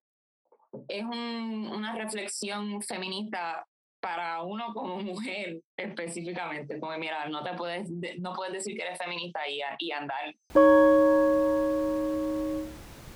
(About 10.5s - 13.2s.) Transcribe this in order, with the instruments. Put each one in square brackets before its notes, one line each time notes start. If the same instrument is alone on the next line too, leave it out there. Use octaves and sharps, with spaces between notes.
[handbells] D#4 C#5 C#6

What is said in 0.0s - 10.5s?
es una reflexión feminista para uno como mujer específicamente, como mira, no te puedes, no puedes decir que eres feminista y, y andar